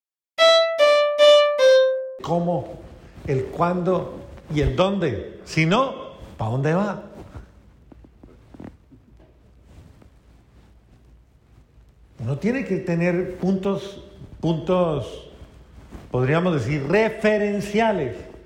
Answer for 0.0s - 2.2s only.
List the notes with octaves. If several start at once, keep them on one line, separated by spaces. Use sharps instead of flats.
E5
D5
D5
C5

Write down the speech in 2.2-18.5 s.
cómo, el cuándo y el dónde. Si no, ¿para dónde va? Uno tiene que tener puntos, puntos, podríamos decir, referenciales